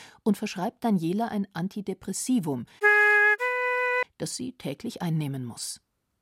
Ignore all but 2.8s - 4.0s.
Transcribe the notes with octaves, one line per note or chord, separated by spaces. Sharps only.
G#4
B4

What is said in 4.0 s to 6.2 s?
das sie täglich einnehmen muss.